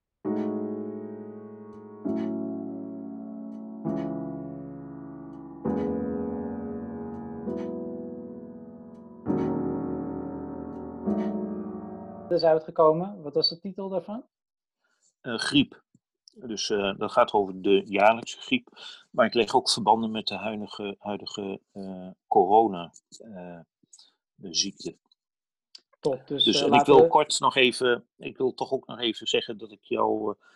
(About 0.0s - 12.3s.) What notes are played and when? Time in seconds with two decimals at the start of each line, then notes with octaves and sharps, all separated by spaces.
0.25 A2 G#3 D#4 F#4
2.05 A1 A2 F#3 C#4 E4
3.85 C#2 C#3 E3
5.65 F#1 E2 C#3 G#3 B3
7.45 G#2 F#3 B3 E4
9.26 E1 D#2 D#3 F#3 C#4
11.06 G#1 G#2 F#3 A3 D#4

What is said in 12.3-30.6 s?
is uitgekomen. Wat was de titel daarvan? griep. Dus uh, dat gaat over de jaarlijkse griep. Maar ik leg ook verbanden met de huidige, huidige uh, corona-ziekte. Uh, Top. Dus, dus en ik wil kort nog even, ik wil toch ook nog even zeggen dat ik jou,